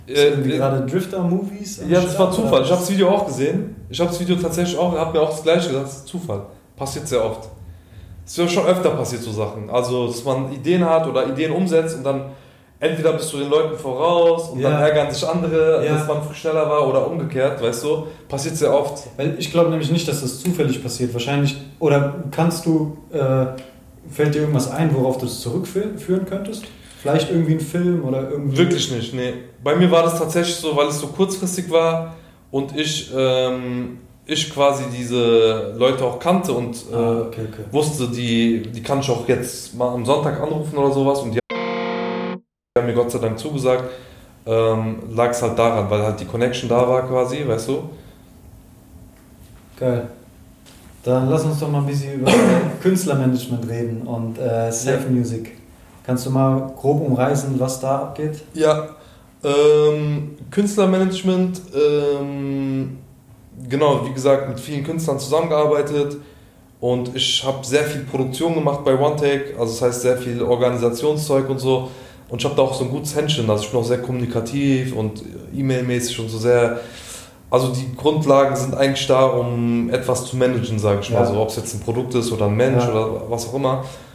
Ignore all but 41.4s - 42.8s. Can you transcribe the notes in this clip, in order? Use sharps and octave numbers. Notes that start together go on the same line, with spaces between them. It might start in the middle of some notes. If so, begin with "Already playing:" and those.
F#3 A#3 C5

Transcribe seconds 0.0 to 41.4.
Ist Äh, irgendwie äh, gerade Drifter-Movies? Ja, das war Zufall. Ich habe das Video auch gesehen. Ich habe das Video tatsächlich auch, habe mir auch das gleiche gesagt, das ist Zufall. Passiert sehr oft. Es ist ja schon öfter passiert so Sachen. Also, dass man Ideen hat oder Ideen umsetzt und dann entweder bist du den Leuten voraus und dann Ja. ärgern sich andere, Ja. dass man schneller war oder umgekehrt, weißt du? Passiert sehr oft. Weil ich glaube nämlich nicht, dass das zufällig passiert. Wahrscheinlich, oder kannst du äh, Fällt dir irgendwas ein, worauf du es zurückführen könntest? Vielleicht irgendwie ein Film oder irgendwie. Wirklich nicht, nee. Bei mir war das tatsächlich so, weil es so kurzfristig war und ich, ähm, ich quasi diese Leute auch kannte und äh, Ah, okay, okay. wusste, die, die kann ich auch jetzt mal am Sonntag anrufen oder sowas und die